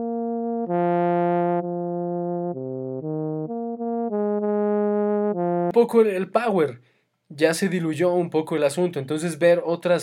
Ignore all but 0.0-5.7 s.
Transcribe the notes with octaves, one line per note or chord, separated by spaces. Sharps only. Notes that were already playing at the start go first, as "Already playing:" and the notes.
Already playing: A#3
F3
F3
C3
D#3
A#3
A#3
G#3
G#3
F3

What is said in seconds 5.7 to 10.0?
poco el power, ya se diluyó un poco el asunto, entonces ver otras